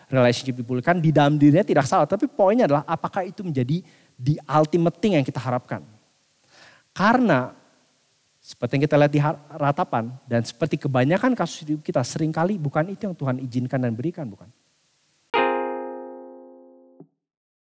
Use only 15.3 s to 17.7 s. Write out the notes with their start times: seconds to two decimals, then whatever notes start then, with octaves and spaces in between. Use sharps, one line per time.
15.34 C4 F4 G#4 A#4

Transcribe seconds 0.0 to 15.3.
relationship dipulihkan, di dalam dirinya tidak salah. Tapi poinnya adalah apakah itu menjadi the ultimate thing yang kita harapkan. Karena seperti yang kita lihat di ratapan dan seperti kebanyakan kasus hidup kita sering kali bukan itu yang Tuhan izinkan dan berikan bukan.